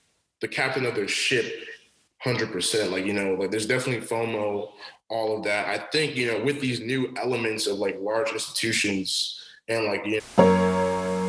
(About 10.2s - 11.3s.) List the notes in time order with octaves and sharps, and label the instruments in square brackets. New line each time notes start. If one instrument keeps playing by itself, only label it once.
[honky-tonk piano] F#2 A#3 A#4 C#5